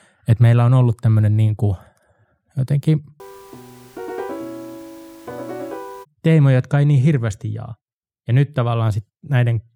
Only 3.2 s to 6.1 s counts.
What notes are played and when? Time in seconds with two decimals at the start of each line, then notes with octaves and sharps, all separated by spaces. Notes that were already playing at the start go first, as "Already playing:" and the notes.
Already playing: G4 B4
3.53 B2
3.97 F#4 A#4
4.08 F#4 A#4
4.18 G4 B4
4.29 C#4 E4
4.40 B2
5.27 B2 B3 D4
5.38 C#4 E4
5.49 D4 F#4
5.60 C#4 E4
5.71 G4 B4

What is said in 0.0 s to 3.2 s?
Et meillä on ollut tämmöinen niin kuin, jotenkin